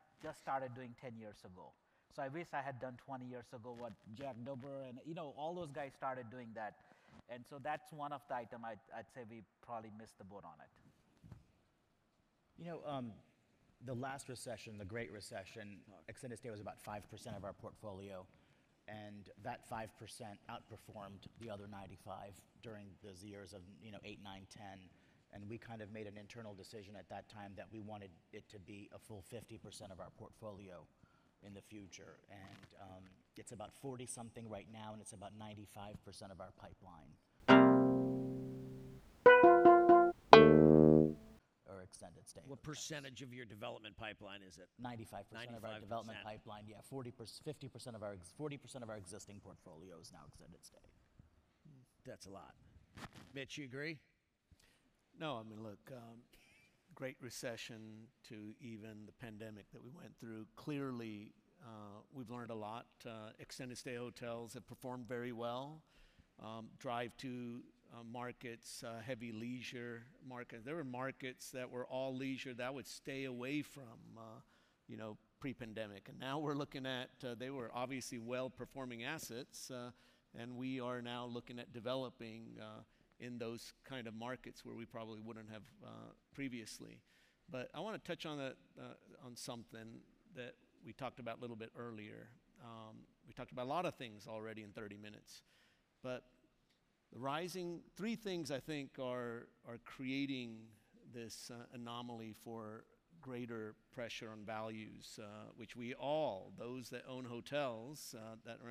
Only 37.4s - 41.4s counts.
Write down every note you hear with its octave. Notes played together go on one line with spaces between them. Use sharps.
C3 F3 G3 A#3 C4 F5
B4
F4
F4
F4
D#2 A3